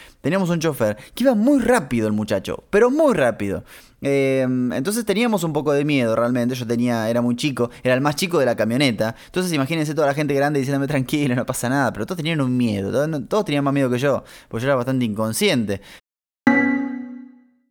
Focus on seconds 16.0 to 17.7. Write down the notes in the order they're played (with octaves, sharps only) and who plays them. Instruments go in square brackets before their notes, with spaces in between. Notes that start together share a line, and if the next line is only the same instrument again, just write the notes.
[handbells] B3 C#4 B6